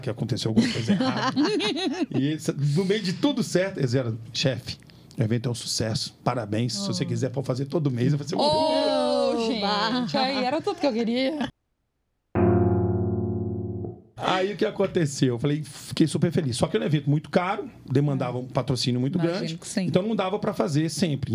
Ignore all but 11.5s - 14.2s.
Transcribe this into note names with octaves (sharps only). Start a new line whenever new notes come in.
F#2 A2 F3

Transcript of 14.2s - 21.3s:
Aí o que aconteceu? Eu falei, fiquei super feliz. Só que era um evento muito caro, demandava um patrocínio muito Imagino grande. sim. Então não dava para fazer sempre.